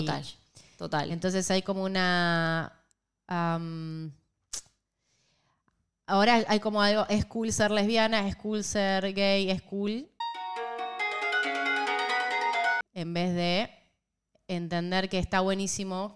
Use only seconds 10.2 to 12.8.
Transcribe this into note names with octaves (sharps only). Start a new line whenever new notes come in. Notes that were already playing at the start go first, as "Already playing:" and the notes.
Already playing: A#5
F#4
A#3
F#4
G#4 G#5
D#5
G#4 F5
F#5
C#4 F5
F5
G#4 F#5
G#5
B3 A#5
A#5
B3 B5
B5
G#4 A#5
A#5
G#4 F5
F#5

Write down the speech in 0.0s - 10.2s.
Total, total. Entonces hay como una. ahora hay como algo. Es cool ser lesbiana, es cool ser gay, es cool.